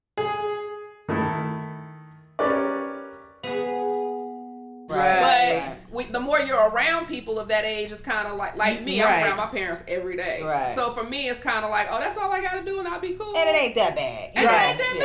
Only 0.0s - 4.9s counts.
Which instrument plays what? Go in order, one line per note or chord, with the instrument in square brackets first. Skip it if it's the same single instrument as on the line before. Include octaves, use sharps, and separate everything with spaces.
[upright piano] G#4
[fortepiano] D#3 A3 E4
C#4 G4 A#4 B4 D5
[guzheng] B3 G#4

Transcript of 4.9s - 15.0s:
Right, But right. we, the more you're around people of that age, it's kind of like like me, Right. I'm around my parents every day. Right. So for me, it's kind of like, oh, that's all I got to do and I'll be cool. And it ain't that bad. And it Right. ain't that Yeah.